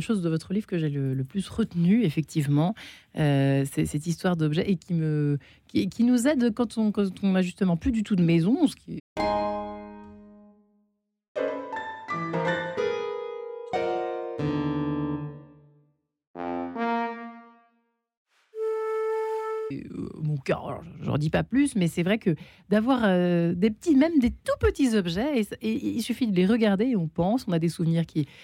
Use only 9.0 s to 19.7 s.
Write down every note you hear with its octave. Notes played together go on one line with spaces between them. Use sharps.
D1 G#3 D#4 G#5 C6
C#4 A4 B4 C5 D5 D#5
B5
A5 A6
E3 D6 B6
E3 F3 E4 A#4 C5
C5 A5 F#6 A6 A#6
G#4 A#4 B4
F4 A#4 C5 D5 D#5 F#5
D#2 D3 B3 D#4
F2
A#3
A4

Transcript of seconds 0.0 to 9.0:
chose de votre livre que j'ai le, plus retenu, effectivement. Euh, cette histoire d'objet et qui me qui, nous aide quand on quand on justement plus du tout de maison, ce qui